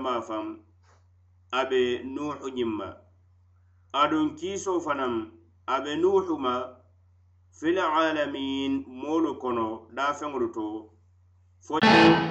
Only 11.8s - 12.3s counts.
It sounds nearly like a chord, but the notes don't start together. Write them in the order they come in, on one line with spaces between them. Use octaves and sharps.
A3 G#4 E3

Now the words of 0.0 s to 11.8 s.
maa a be nuhu ñimma aduŋ kiisoo fanaŋ a be nuhu ma fil alamin moolu kono daafeŋolu to fo